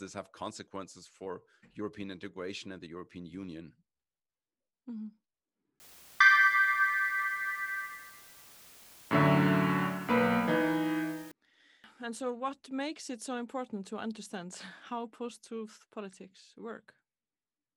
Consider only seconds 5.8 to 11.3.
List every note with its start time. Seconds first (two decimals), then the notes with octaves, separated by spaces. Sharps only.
6.20 D6 G6 A6 B6 C7
9.11 F#2 A2 D3 F#3 E5
10.08 B1 A#3 B4
10.48 E3 D#4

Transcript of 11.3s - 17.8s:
And so, what makes it so important to understand how post truth politics work?